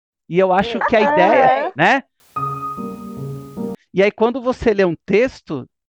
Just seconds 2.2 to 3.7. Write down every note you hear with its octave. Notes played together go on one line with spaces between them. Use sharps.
C#3 D#6
G3 A#3
C#3
G3 A#3